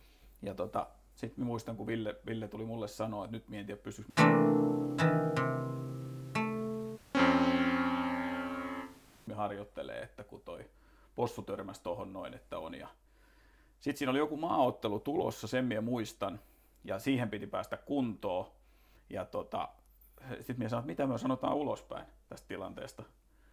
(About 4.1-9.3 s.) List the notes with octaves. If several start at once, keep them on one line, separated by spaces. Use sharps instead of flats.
C3 E3 A3 A#3 C4 D4
D#3 E3 E4
C3
A3
F2 C4 C#4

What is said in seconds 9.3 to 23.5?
me harjoittelemaan, että kun toi possu törmäsi tuohon noin, että on. Ja Sitten siinä oli joku maaottelu tulossa, sen minä muistan, ja siihen piti päästä kuntoon. Ja tota, sitten minä sanoin, että mitä me sanotaan ulospäin tästä tilanteesta.